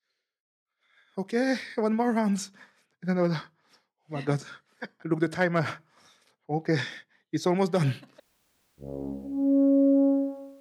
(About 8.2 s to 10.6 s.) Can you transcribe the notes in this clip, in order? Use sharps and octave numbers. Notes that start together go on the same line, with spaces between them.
C#2
C#4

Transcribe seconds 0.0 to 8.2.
Okay, one more round. And then I was like, oh my God. Look the timer. Okay, it's almost done.